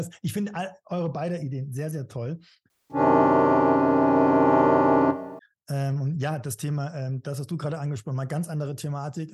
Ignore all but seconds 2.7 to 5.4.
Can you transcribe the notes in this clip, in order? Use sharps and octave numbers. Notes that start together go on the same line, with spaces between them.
F#2 C3 D#3 C#4 D4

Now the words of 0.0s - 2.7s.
finde eure beide Ideen sehr, sehr toll.